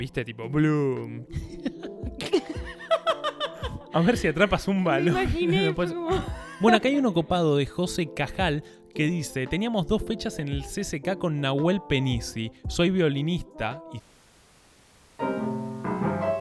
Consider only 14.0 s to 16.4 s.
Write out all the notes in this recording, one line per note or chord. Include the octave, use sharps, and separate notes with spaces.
G3 C4 C#4 A#4 D#5 A#5
A2 C3
B1 G#3
G2 E3 F3
C#5 E5 C6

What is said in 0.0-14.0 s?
¿viste? Tipo, Bloom. A ver si atrapas un balón. Después- Bueno, acá hay uno copado de José Cajal que dice, teníamos dos fechas en el CCK con Nahuel Penisi, soy violinista y